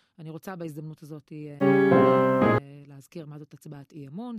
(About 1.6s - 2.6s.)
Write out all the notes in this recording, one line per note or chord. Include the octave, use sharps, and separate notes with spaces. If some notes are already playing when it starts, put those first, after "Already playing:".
Already playing: C#3 G3 C#4 C#5
C3 G3 C4 C5
A#2 G#3 G#4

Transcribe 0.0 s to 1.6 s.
אני רוצה בהזדמנות הזאת